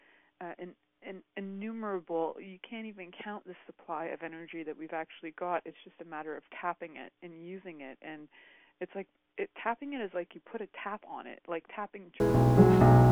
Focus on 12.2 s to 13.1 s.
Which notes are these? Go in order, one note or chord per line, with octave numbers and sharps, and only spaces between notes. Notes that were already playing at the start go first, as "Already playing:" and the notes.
Already playing: B1 B2 G#3 B3 E4
B1
F#3 G#3
B1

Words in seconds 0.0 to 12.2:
uh, an, innumerable. You can't even count the supply of energy that we've actually got. It's just a matter of tapping it and using it, and it's like it tapping it is like you put a tap on it, like tapping